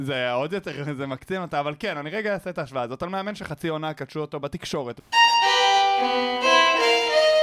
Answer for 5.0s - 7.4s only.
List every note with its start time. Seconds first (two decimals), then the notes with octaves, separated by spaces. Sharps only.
5.13 A#5
5.42 G4 B4
5.97 B3
6.42 E4 C5
6.77 A#4 F5
7.09 D#5